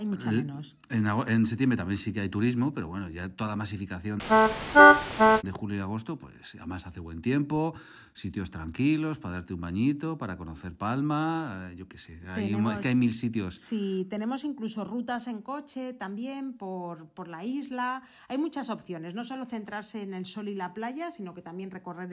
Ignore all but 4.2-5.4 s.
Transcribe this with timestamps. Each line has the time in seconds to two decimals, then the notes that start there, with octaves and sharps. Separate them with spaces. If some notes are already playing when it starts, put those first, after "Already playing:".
4.30 A3
4.75 D4 G4
5.20 A3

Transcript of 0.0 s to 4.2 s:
hay mucha menos. En, en septiembre también sí que hay turismo, pero bueno, ya toda la masificación